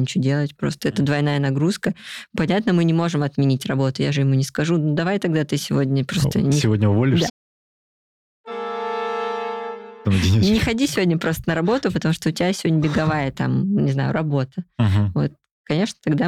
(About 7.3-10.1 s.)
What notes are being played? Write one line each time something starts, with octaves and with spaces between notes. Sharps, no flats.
G#3 A#3 A4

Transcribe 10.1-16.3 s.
Да. на денечек? не ходи сегодня просто на работу, потому что у тебя сегодня беговая там, не знаю, работа. Мгм. Конечно, тогда